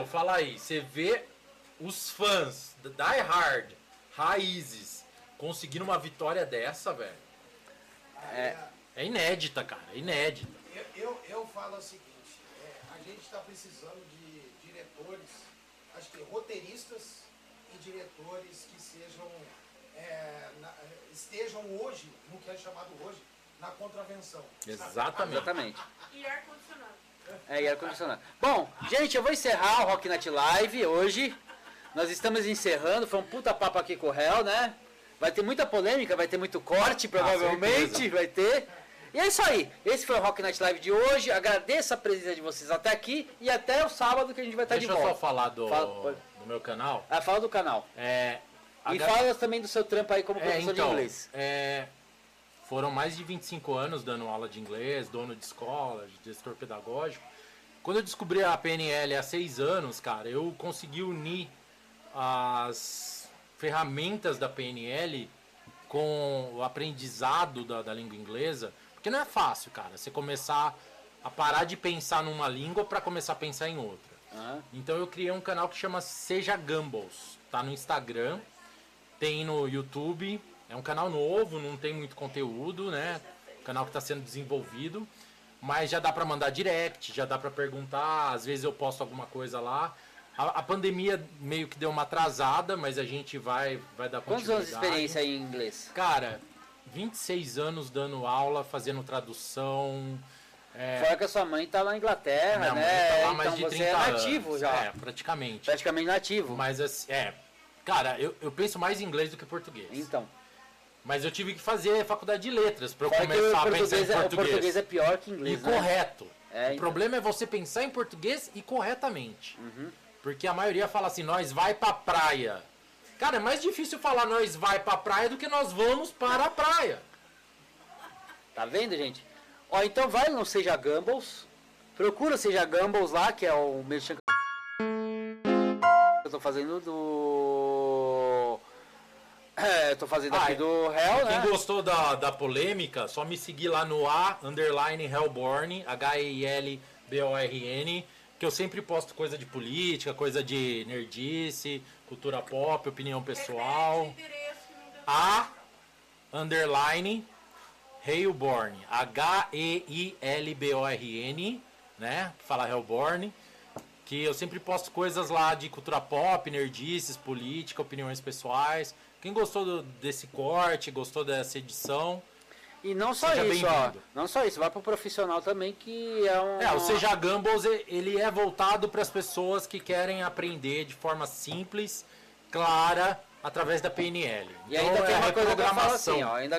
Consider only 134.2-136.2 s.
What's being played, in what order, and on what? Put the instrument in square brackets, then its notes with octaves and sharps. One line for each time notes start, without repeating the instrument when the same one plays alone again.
[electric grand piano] C#6 F6 G#6
A3
G#3 C4 F4
[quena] F5 [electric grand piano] B5 C6 F6